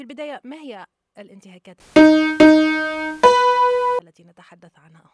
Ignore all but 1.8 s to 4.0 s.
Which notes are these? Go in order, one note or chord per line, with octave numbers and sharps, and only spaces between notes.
D#4
D#4
B4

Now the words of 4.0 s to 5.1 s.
التي نتحدث عنها